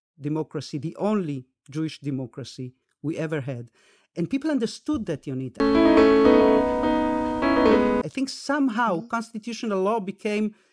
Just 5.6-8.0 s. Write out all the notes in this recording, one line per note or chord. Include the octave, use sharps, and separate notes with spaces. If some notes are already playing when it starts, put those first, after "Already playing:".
Already playing: A3 C#4
E4
D#4
A3 C#4
B3 D#4
B3 D#4
B3 D#4
C#4 E4
B3 D#4
A3
G#3 B3